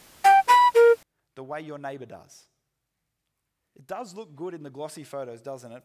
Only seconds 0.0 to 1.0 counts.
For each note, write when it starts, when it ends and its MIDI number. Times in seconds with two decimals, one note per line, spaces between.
0.24 0.40 79
0.48 0.68 83
0.75 0.92 70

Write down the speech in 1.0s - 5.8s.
the way your neighbor does. It does look good in the glossy photos, doesn't it?